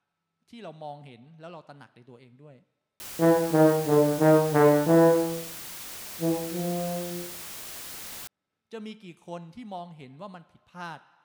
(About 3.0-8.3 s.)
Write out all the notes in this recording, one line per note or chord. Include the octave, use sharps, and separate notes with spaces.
E3
D#3
D3
D#3
D3
E3
E3
F3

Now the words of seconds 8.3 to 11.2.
จะมีกี่คนที่มองเห็นว่ามันผิดพลาด